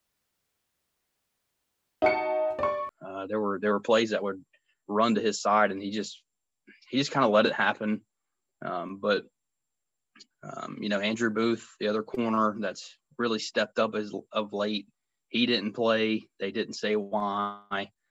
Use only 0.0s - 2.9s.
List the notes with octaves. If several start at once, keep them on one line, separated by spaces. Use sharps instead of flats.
D#4 F#4 A5 C#7
D5 C#6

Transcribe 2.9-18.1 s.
Uh, there were there were plays that would run to his side, and he just he just kind of let it happen. Um, but um, you know, Andrew Booth, the other corner that's really stepped up as of late, he didn't play. They didn't say why.